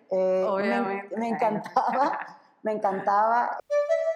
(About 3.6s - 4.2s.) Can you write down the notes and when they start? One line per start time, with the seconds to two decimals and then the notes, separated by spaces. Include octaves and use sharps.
3.70 D5
3.89 E5